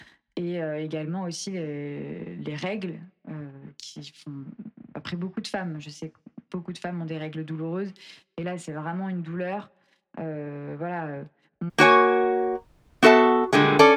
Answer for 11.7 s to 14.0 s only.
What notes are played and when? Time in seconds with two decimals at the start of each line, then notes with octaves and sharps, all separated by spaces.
11.78 A#3 F#4 C#5 G#5
13.03 B3 F#4 A4 E5 A5
13.53 A#2 D3 G3 G#3
13.79 C#4 A4 D5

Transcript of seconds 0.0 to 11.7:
Et euh, également aussi les, les règles euh, qui font. Après, beaucoup de femmes, je sais que beaucoup de femmes ont des règles douloureuses. Et là, c'est vraiment une douleur. Euh, voilà.